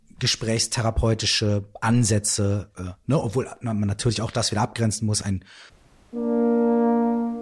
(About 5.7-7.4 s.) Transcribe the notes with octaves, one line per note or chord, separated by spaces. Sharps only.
A#3 D4